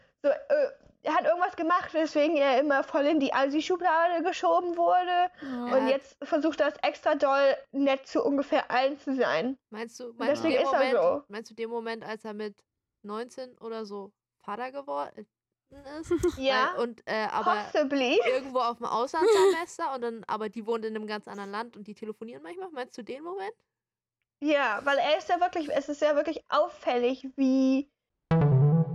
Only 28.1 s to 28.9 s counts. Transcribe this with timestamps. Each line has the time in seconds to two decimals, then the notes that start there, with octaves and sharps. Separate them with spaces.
28.31 E3
28.41 D3
28.52 C3
28.62 D3
28.72 E3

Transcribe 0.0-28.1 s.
so, äh, er hat irgendwas gemacht, weswegen er immer voll in die Asi-Schublade geschoben wurde. Ja. Und jetzt versucht er es extra doll nett zu ungefähr allen zu sein. Meinst du, meinst du, Deswegen den ist er Moment, so. meinst du den Moment, als er mit 19 oder so Vater geworden ist? Ja, Weil, und äh, aber possibly. irgendwo auf dem Auslandssemester und dann, aber die wohnt in einem ganz anderen Land und die telefonieren manchmal. Meinst du den Moment? Ja, weil er ist ja wirklich, es ist ja wirklich auffällig, wie